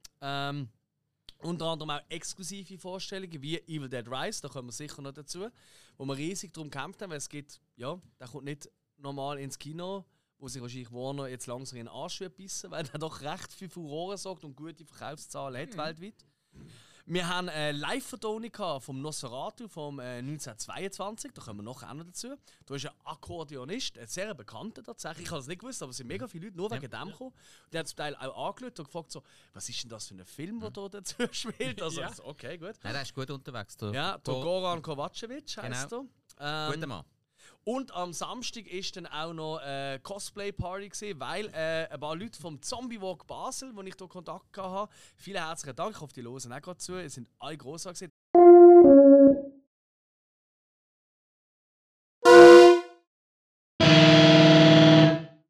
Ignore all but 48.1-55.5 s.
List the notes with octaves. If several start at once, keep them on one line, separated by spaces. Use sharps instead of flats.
F4
C#4
F4 B4
D#3 E4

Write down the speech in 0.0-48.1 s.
Ähm, unter anderem auch exklusive Vorstellungen wie Evil Dead Rise, da kommen wir sicher noch dazu, wo wir riesig darum gekämpft haben, weil es gibt, ja, der kommt nicht normal ins Kino, wo sich wahrscheinlich Warner jetzt langsam in den Arsch bissen, weil er doch recht viel Furore sorgt und gute Verkaufszahlen hat weltweit. Wir haben eine Live-Vertonung vom Nosferatu vom äh, 1922, da kommen wir noch auch noch dazu. Da ist ein Akkordeonist, ein sehr bekannter tatsächlich. Ich habe es nicht gewusst, aber es sind mega viele Leute nur wegen dem gekommen. Und der hat zum Teil auch angeschaut und gefragt, so, was ist denn das für ein Film, der da dazu spielt? Also, Ja. okay, gut. Nein, der ist gut unterwegs. Der, Ja, der Goran Kovacevic heisst Genau. er. Ähm, Guter Mann. Und am Samstag ist dann auch noch eine Cosplay-Party, gewesen, weil äh, ein paar Leute vom Zombie Walk Basel, wo ich hier Kontakt hatte, vielen herzlichen Dank, ich hoffe, die hören auch gerade zu, es sind alle grossartig gewesen.